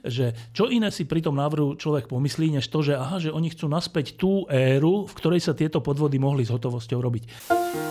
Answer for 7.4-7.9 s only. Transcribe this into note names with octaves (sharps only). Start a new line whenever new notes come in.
F4
D#3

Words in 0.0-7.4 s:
že čo iné si pri tom návrhu človek pomyslí, než to, že aha, že oni chcú naspäť tú éru, v ktorej sa tieto podvody mohli s hotovosťou robiť.